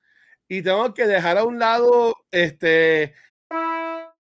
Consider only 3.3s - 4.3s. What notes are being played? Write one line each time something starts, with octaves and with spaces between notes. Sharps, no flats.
E4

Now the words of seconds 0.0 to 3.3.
Y tengo que dejar a un lado este,